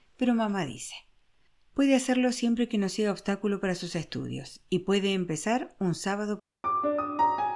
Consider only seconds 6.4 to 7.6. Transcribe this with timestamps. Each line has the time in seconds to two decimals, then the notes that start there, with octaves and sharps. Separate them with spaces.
6.64 D6
6.83 D4
6.98 D#6
7.19 A#5
7.38 G#5